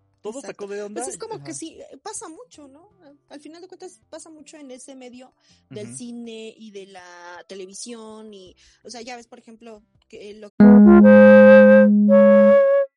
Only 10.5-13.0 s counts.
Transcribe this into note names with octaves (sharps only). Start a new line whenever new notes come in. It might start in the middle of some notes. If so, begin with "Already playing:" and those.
G#3 B3
F4
C5
C#5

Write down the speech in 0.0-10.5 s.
todo sacó de onda. Pues es como que sí, pasa mucho, ¿no? Al final de cuentas pasa mucho en ese medio del cine y de la televisión y, o sea, ya ves, por ejemplo, que lo